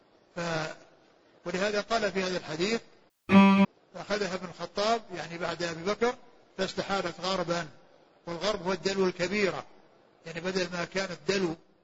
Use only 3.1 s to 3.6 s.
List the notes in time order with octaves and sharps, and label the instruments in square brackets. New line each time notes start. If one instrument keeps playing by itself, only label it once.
[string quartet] G3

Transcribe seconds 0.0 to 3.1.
ف ولهذا قال في هذا الحديث